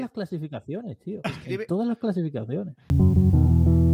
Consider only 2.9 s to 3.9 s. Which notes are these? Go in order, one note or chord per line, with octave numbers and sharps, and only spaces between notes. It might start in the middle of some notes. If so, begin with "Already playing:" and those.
Already playing: E2 C#3
F#2 F#3
F#2 F#3
E2 B2 D#3
E3
E3